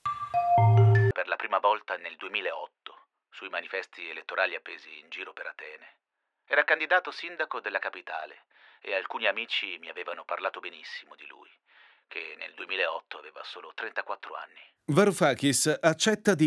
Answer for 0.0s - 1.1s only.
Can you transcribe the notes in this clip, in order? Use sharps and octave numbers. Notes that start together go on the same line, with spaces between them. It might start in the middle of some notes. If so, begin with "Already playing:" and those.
D6
F5
A2
G4
A6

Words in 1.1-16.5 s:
per la prima volta nel 2008, sui manifesti elettorali appesi in giro per Atene. Era candidato sindaco della capitale e alcuni amici mi avevano parlato benissimo di lui che nel 2008 aveva solo 34 anni. Varoufakis accetta di